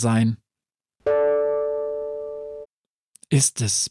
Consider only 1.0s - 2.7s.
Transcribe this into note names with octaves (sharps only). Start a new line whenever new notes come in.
A4 D5